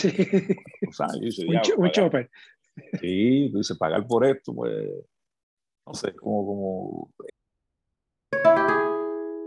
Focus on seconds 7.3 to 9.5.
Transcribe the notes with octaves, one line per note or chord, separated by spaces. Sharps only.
C#5
E4
G4
G#4